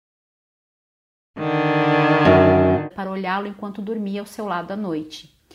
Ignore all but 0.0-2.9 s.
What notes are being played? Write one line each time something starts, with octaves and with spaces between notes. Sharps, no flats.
D3 D#3
F#2